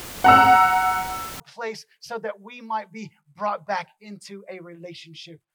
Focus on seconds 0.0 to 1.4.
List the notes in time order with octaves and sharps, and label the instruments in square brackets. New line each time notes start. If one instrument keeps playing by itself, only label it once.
[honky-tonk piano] F#5 A#5 E6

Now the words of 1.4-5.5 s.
place so that we might be brought back into a relationship